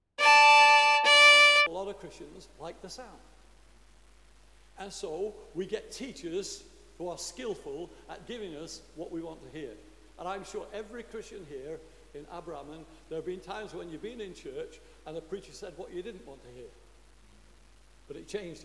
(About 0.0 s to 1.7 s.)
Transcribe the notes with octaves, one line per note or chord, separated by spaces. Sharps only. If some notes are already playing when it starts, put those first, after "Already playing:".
D5 A5
D5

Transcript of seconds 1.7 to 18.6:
lot of Christians like the sound. And so we get teachers who are skillful at giving us what we want to hear. And I'm sure every Christian here in Abrahamton, there have been times when you've been in church and the preacher said what you didn't want to hear. But it changed